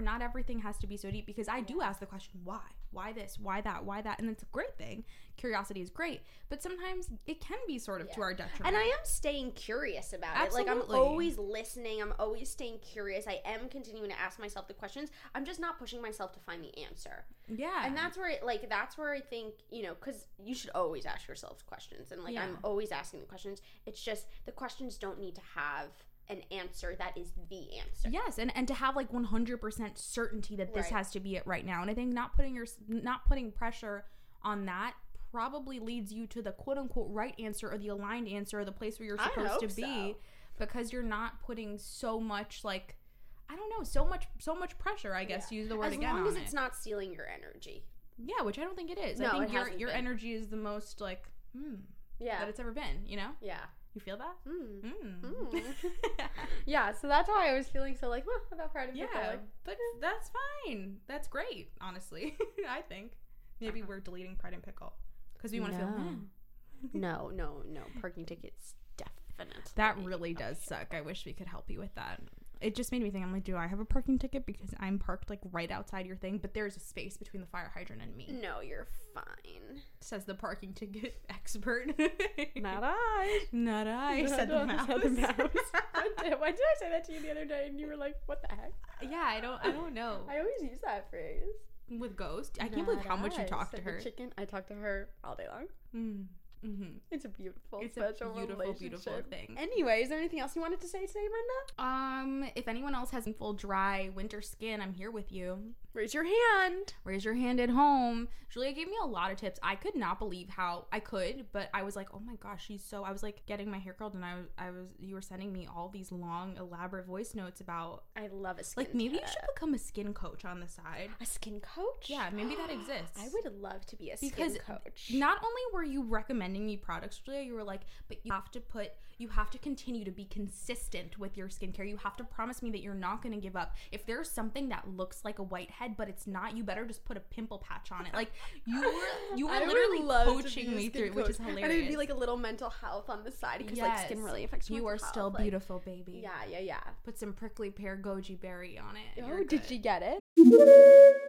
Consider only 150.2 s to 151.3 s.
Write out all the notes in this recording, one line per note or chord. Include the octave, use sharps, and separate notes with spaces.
E4
B3
A#4
D5
C#5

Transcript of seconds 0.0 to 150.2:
not everything has to be so deep. Because I do ask the question, why, why this, why that, why that, and it's a great thing. Curiosity is great, but sometimes it can be sort of to our detriment. And I am staying curious about it. Like I'm always listening. I'm always staying curious. I am continuing to ask myself the questions. I'm just not pushing myself to find the answer. yeah, And that's where, it, like, that's where I think you know, because you should always ask yourself questions, and like Yeah. I'm always asking the questions. It's just the questions don't need to have an answer that is the answer. Yes, and and to have like 100% certainty that this Right. has to be it right now. And I think not putting your not putting pressure on that probably leads you to the quote unquote right answer or the aligned answer or the place where you're supposed to be so. because you're not putting so much like I don't know, so much so much pressure, I guess to use the word As again. long as on it's it. not stealing your energy. Yeah, which I don't think it is. I No, think it your your been. energy is the most like hmm Yeah. that it's ever been, you know? yeah. You feel that? Mm. Mm. Yeah. So that's why I was feeling so like, Pride and Pickle. Yeah, Like, but that's fine. That's great, honestly. I think maybe we're deleting Pride and Pickle because we want to feel No. "Hmm." no, no, no. Parking tickets definitely. that really does suck. I wish we could help you with that. It just made me think. I'm like, do I have a parking ticket because I'm parked like right outside your thing, but there's a space between the fire hydrant and me. No, you're fine. Says the parking ticket expert. Not I. Not I. Said the mouse. Said the mouse. Why did I say that to you the other day and you were like, what the heck? yeah, I don't. I don't know. I always use that phrase. With Ghost, I can't believe how much you Not I. talk to Said the her. Chicken. I talk to her all day long. Mm. Hmm It's a beautiful, It's a special beautiful, beautiful relationship. thing. Anyway, is there anything else you wanted to say today, Brenda? Um, if anyone else has full dry winter skin, I'm here with you. Raise your hand. Raise your hand at home. Julia gave me a lot of tips. I could not believe how I could, but I was like, oh my gosh, she's so. I was like getting my hair curled, and I was, I was, you were sending me all these long, elaborate voice notes about, I love a skin like, maybe you should become a skin coach on the side. a skin coach. Yeah, maybe that exists. I would love to be a because skin coach. Because not only were you recommending me products, Julia, you were like, but you have to put, you have to continue to be consistent with your skincare. You have to promise me that you're not going to give up. If there's something that looks like a whitehead, but it's not, you better just put a pimple patch on it. Like you were, you were I literally coaching me through it, which is hilarious. And it'd be like a little mental health on the side because like skin really affects your you are mental still like- beautiful, baby. yeah, yeah, yeah. Put some prickly pear goji berry on it. Oh, did you get it?